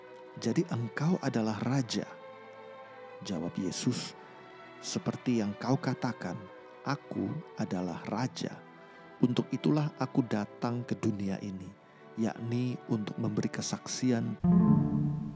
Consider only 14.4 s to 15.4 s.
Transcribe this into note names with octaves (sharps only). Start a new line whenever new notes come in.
F3
G#3
A3
D3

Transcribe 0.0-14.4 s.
"Jadi engkau adalah raja?" Jawab Yesus, "Seperti yang kau katakan, aku adalah raja. Untuk itulah aku datang ke dunia ini, yakni untuk memberi kesaksian